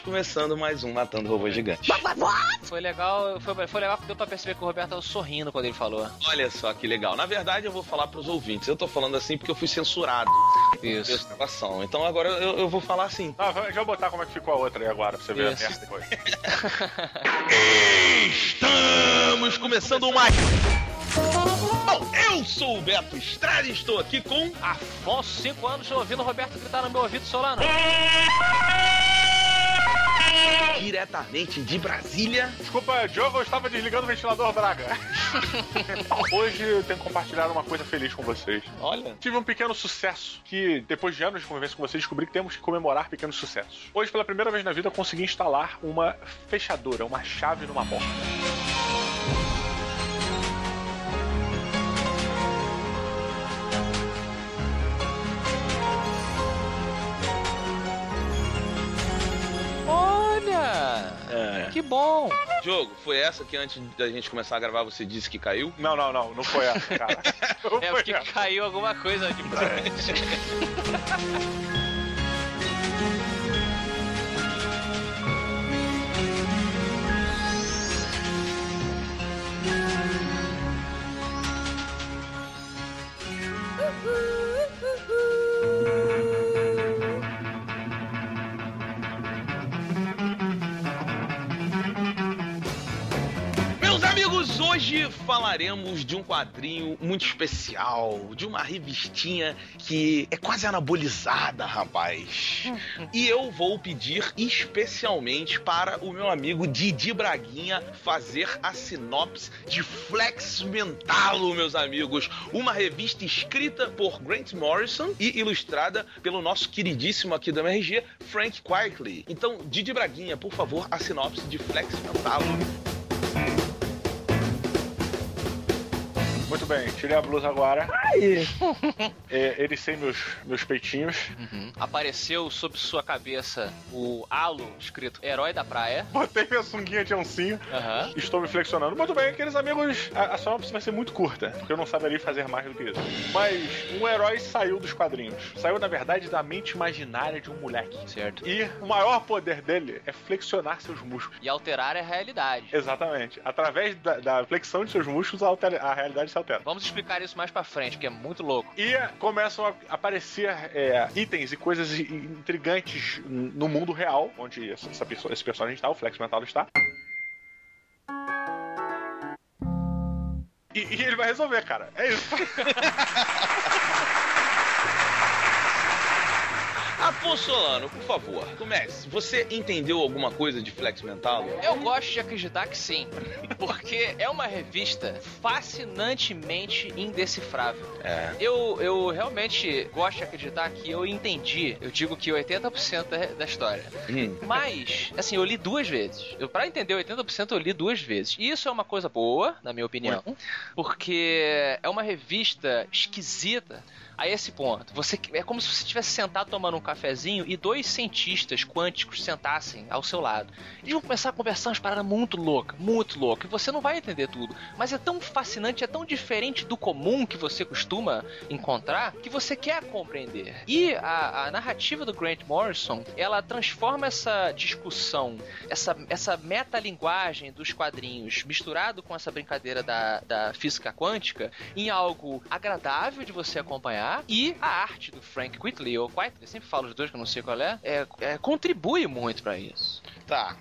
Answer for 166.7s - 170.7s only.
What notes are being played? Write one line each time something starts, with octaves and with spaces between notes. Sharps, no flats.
C7
C#4
C#5 D#5 G5 G#5
E3
F#4 A4 E5
E4
D3
C#2 F3 C4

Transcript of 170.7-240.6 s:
E, e ele vai resolver, cara. É isso. Afonso Solano, por favor, comece. Você entendeu alguma coisa de Flex Mental? Eu gosto de acreditar que sim, porque é uma revista fascinantemente indecifrável. É. Eu, eu realmente gosto de acreditar que eu entendi, eu digo que 80% da, da história. Hum. Mas, assim, eu li duas vezes. Eu, pra entender 80%, eu li duas vezes. E isso é uma coisa boa, na minha opinião, porque é uma revista esquisita a esse ponto. Você é como se você estivesse sentado tomando um cafezinho e dois cientistas quânticos sentassem ao seu lado. Eles vão começar a conversar umas paradas muito loucas, muito loucas, e você não vai entender tudo. Mas é tão fascinante, é tão diferente do comum que você costuma encontrar, que você quer compreender. E a, a narrativa do Grant Morrison, ela transforma essa discussão, essa, essa metalinguagem dos quadrinhos, misturado com essa brincadeira da, da física quântica, em algo agradável de você acompanhar. E a arte do Frank Quitely, ou Quitely, sempre falo os dois que eu não sei qual é, é, é, contribui muito pra isso. Tá,